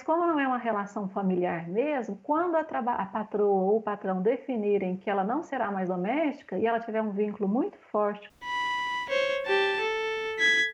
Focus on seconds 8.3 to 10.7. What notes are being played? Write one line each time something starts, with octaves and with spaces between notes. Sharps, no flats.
B5
C5 C#5
G4 A5
A4
G#6 B6